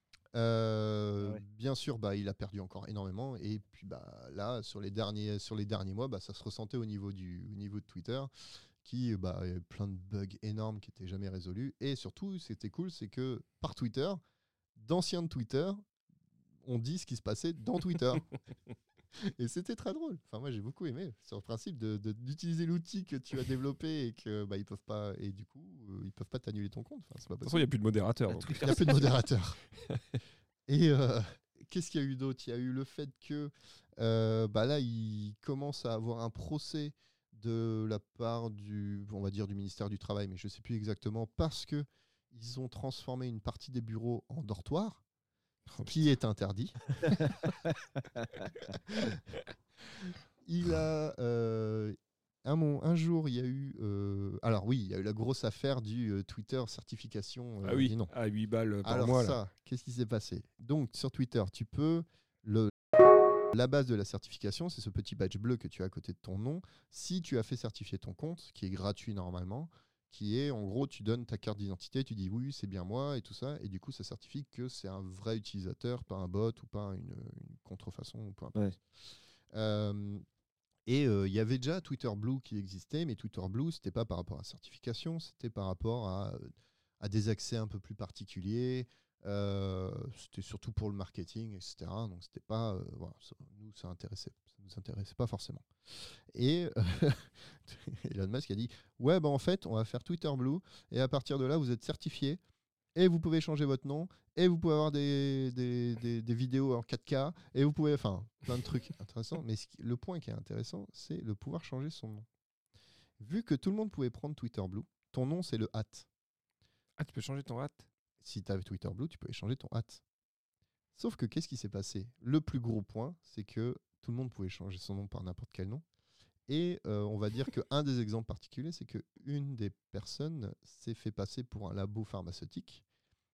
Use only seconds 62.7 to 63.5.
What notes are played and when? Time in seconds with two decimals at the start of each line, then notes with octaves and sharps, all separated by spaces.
62.93 D#5
62.99 F#4
63.05 G#4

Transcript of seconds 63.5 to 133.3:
la base de la certification, c'est ce petit badge bleu que tu as à côté de ton nom. Si tu as fait certifier ton compte, qui est gratuit normalement, qui est en gros, tu donnes ta carte d'identité, tu dis oui, c'est bien moi et tout ça, et du coup, ça certifie que c'est un vrai utilisateur, pas un bot ou pas une, une contrefaçon ou peu importe. Ouais. Euh, et euh, il y avait déjà Twitter Blue qui existait, mais Twitter Blue, c'était pas par rapport à la certification, c'était par rapport à, à des accès un peu plus particuliers. Euh, c'était surtout pour le marketing, etc. Donc c'était pas, euh, voilà, ça, nous ça intéressait, ça nous intéressait pas forcément. Et euh, Elon Musk a dit, ouais bah en fait on va faire Twitter Blue et à partir de là vous êtes certifié et vous pouvez changer votre nom et vous pouvez avoir des, des, des- vidéos en 4K et vous pouvez, enfin, plein de trucs intéressants. Mais le point qui est intéressant, c'est le pouvoir changer son nom. Vu que tout le monde pouvait prendre Twitter Blue, ton nom c'est le hat. Ah, tu peux changer ton hâte Si tu avais Twitter Blue, tu pouvais changer ton hat. Sauf que qu'est-ce qui s'est passé? Le plus gros point, c'est que tout le monde pouvait changer son nom par n'importe quel nom. Et euh, on va dire qu'un des exemples particuliers, c'est qu'une des personnes s'est fait passer pour un labo pharmaceutique